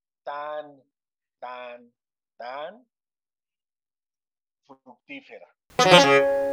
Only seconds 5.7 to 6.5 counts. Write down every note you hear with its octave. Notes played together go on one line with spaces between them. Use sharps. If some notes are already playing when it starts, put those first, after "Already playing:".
B3
F#3
F3
C#4
C#3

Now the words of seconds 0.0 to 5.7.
tan, tan, tan fructífera.